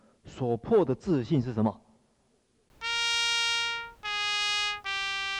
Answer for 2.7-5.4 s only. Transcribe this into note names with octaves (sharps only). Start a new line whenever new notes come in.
A#4
G#4
G4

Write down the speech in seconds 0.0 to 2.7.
所破的自信是什么？